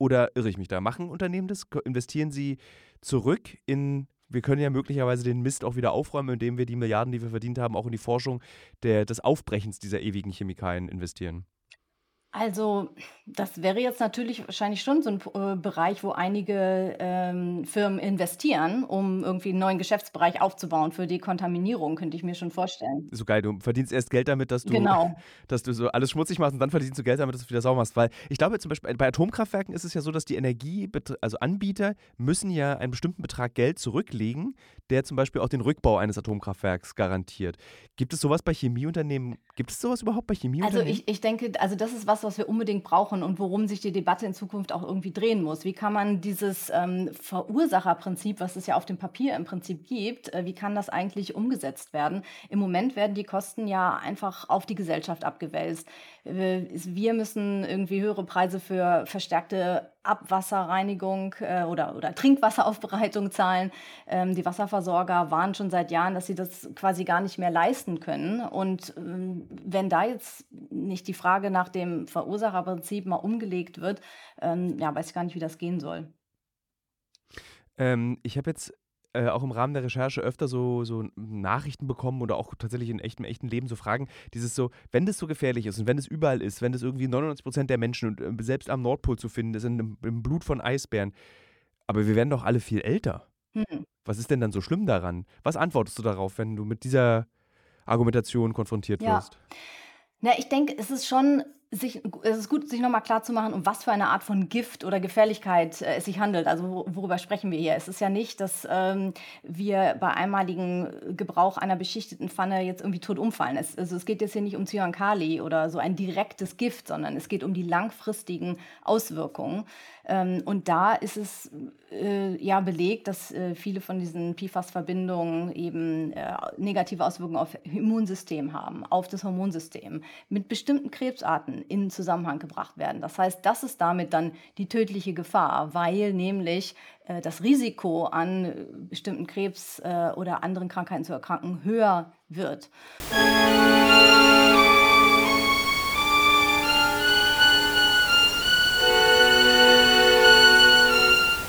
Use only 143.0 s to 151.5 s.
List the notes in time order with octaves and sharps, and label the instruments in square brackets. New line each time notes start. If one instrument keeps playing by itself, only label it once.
[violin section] A3 C#4 G#4 G#6
F#6
F6
D6
C#6
D4 G#4 D6
F6
F#6
F#6
F#6
F6
F#6
B3 F#4 A4
F#6
F6